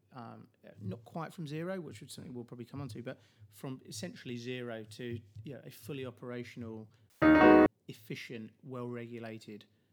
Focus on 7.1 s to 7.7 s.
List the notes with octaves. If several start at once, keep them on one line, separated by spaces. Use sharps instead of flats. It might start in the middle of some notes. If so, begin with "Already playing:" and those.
D#2 D#4
D#4
D#3 G#3 B3 F#4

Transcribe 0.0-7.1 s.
um, not quite from zero, which is something we'll probably come on to, but from essentially zero to you know, a fully operational,